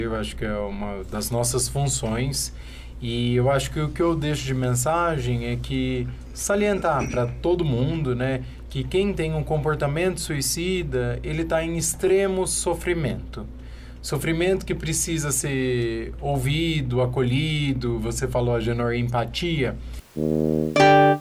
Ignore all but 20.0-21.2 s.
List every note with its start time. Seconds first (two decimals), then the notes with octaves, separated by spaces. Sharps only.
20.17 D#2
20.76 D3 G4 D5